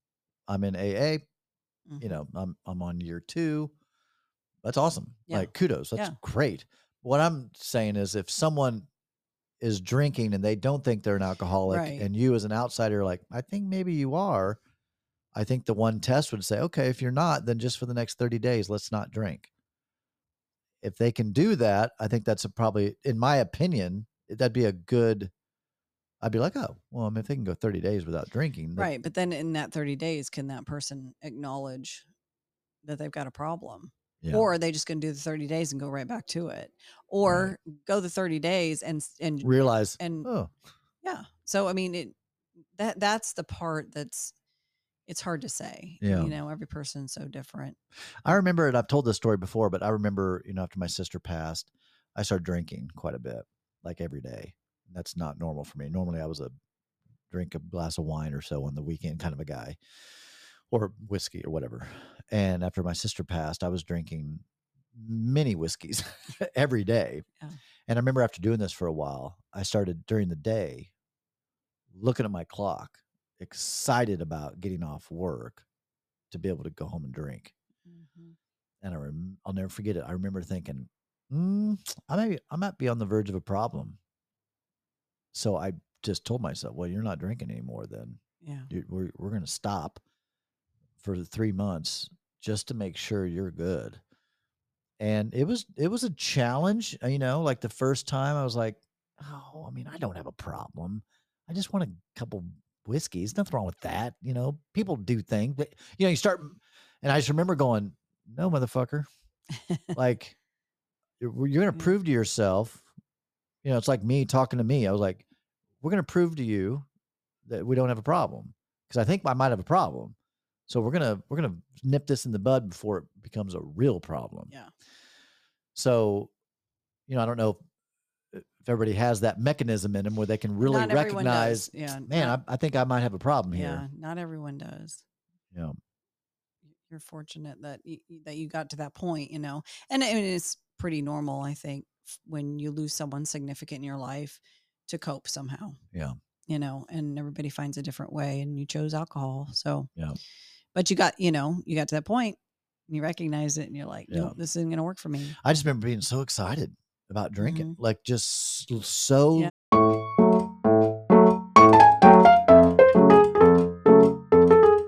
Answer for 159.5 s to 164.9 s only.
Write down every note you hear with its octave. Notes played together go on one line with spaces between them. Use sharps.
A2 C#6
F#3 A3
A2
F#3 A3
A2 C#6
A5
G#5
F#3 A3 G5
F5
F2 E5
C5
C#3 F#3 A3
G#4
G#4
F2 A4
C#3 F#3 A3 A4
F2 A4
A4
G#4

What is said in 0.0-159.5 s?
I'm in AA, mhm. you know, I'm I'm on year two. That's awesome. Yeah. Like kudos. That's Yeah. great. What I'm saying is if someone is drinking and they don't think they're an alcoholic Right. and you as an outsider are like, I think maybe you are, I think the one test would say, okay, if you're not, then just for the next 30 days, let's not drink. If they can do that, I think that's a probably, in my opinion, that'd be a good. I'd be like, oh, well, I mean, if they can go 30 days without drinking, right but then in that 30 days can that person acknowledge that they've got a problem yeah. or are they just going to do the 30 days and go right back to it or go the 30 days and and realize, and oh, yeah so i mean it that that's the part that's it's hard to say Yeah. you know every person's so different I remember it. I've told this story before, but I remember, you know, after my sister passed, I started drinking quite a bit, like every day. That's not normal for me. Normally, I was a drink a glass of wine or so on the weekend, kind of a guy, or whiskey or whatever. And after my sister passed, I was drinking many whiskeys every day. And I remember after doing this for a while, I started during the day looking at my clock, excited about getting off work to be able to go home and drink. Mhm. And I rem- I'll never forget it. I remember thinking, mm, I may I might be on the verge of a problem. So I just told myself, well, you're not drinking anymore then. Yeah. Dude, we're we're gonna stop for the three months just to make sure you're good. And it was it was a challenge, uh, you know, like the first time I was like, oh, I mean, I don't have a problem. I just want a couple whiskeys. Nothing wrong with that. You know, people do things, but you know, you start and I just remember going, no, motherfucker. like you're, you're gonna prove to yourself, you know, it's like me talking to me. I was like, we're gonna prove to you that we don't have a problem because I think I might have a problem. So we're gonna we're gonna nip this in the bud before it becomes a real problem. Yeah. So, you know, I don't know if, if everybody has that mechanism in them where they can really Not recognize. Yeah. man, not- I, I think I might have a problem here. yeah. Not everyone does. Yeah. You're fortunate that you, that you got to that point, you know, and, and it's pretty normal, I think, when you lose someone significant in your life to cope somehow. Yeah. You know, and everybody finds a different way, and you chose alcohol. So, Yeah. But you got, you know, you got to that point, and you recognize it, and you're like, Yeah. this isn't going to work for me. I just remember being so excited about drinking, Mhm. like just so Yeah.